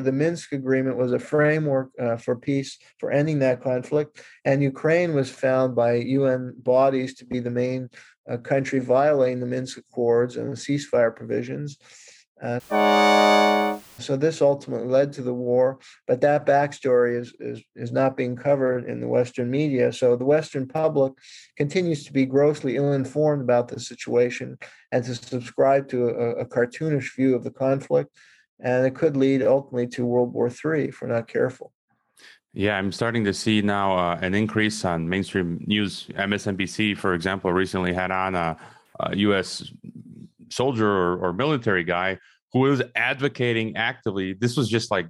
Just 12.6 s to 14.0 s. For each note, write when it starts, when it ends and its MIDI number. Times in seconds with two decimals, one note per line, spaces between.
12.72 13.73 56
12.72 13.73 63
12.72 13.73 73
12.72 13.73 74
12.72 13.73 78